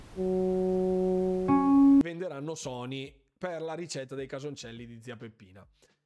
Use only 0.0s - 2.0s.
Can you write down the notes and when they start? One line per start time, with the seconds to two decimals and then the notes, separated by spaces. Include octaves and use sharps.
0.18 F#3
1.48 C#4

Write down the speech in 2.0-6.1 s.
venderanno Sony per la ricetta dei casoncelli di zia Peppina.